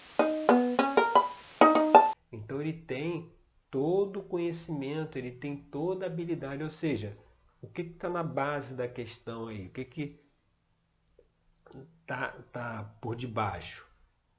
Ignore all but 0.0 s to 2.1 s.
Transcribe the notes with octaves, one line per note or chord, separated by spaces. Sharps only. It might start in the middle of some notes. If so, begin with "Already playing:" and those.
D#4
B3
C#4
A#4
B5
D#4
D#4
A5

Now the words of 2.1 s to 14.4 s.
Então ele tem todo o conhecimento, ele tem toda a habilidade, ou seja, o que está na base da questão aí? O que que está tá por debaixo?